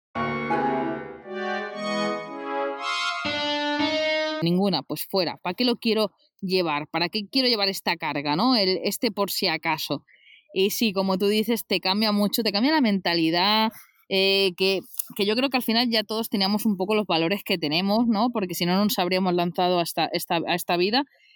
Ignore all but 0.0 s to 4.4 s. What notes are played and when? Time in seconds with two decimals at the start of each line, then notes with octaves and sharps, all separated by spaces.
0.15 D2 A#3 C#6
0.50 C3 E4 G4 G#4 B4 G#5
1.24 G#3 F#4 G4 D5
1.71 E3 G#3 B3 D#5 C#6
2.26 C#4 E4 G#4
2.78 F5 C6 C#6 D#6 E6
3.26 D4
3.80 D#4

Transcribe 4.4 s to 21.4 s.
Ninguna. Pues fuera. ¿Para qué lo quiero llevar? ¿Para qué quiero llevar esta carga? ¿No? El, este por si acaso. Y sí, como tú dices, te cambia mucho, te cambia la mentalidad. Eh, que, que, yo creo que al final ya todos teníamos un poco los valores que tenemos, ¿no? Porque si no, no nos habríamos lanzado hasta esta, a esta vida